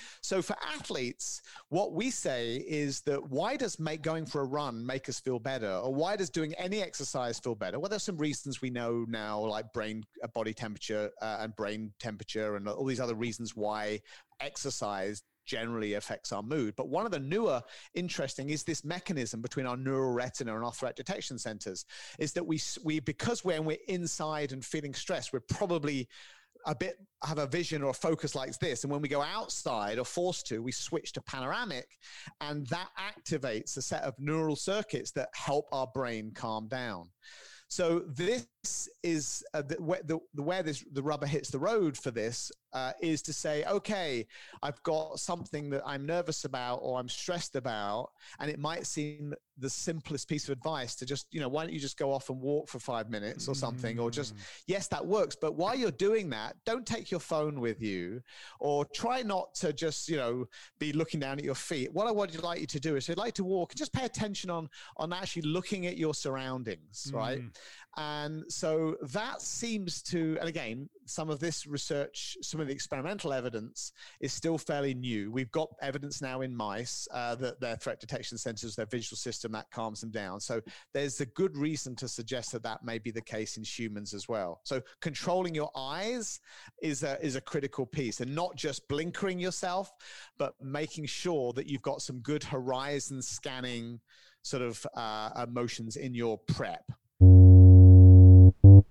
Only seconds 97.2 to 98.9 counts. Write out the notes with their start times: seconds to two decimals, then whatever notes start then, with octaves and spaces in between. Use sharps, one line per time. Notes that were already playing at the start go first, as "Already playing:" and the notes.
Already playing: F#2
98.64 G2